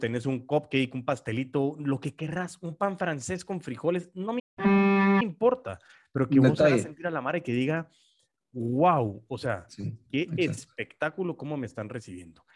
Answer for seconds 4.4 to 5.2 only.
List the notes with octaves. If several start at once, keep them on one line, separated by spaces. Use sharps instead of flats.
G3